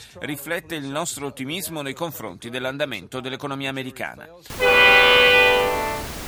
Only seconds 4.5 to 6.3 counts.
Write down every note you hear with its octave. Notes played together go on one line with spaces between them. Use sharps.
E2 B2 G3 C#4 G4 B4
B2 A3 D4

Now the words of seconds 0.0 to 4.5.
riflette il nostro ottimismo nei confronti dell'andamento dell'economia americana.